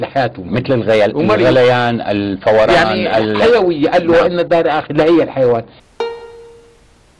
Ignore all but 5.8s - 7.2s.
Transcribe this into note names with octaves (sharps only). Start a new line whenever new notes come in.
A#4